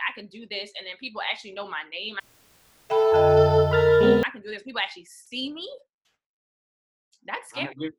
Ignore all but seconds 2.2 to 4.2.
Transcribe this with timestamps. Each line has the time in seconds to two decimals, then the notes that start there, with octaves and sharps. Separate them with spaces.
2.90 A4 E5 G5 B5
3.12 F2 D3 D#5
3.71 A#4 B5 F6 A6
4.01 G#3 B3 C4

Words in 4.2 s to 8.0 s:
I can do this. People actually see me. That's I'm, scary.